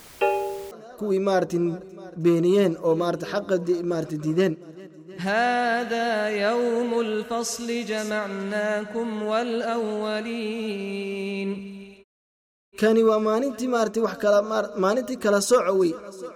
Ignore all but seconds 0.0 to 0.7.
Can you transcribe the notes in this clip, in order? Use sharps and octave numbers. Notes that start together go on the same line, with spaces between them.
G4 A#4 D5 G#5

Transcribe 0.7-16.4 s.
kuwii maaragtin beeniyeen oo maarata xaqa di- maarata diideen هذا يوم الفصل جمعناكم والأولين kani waa maalintii maaragtay wax kala maar- maalintii kala sooco wey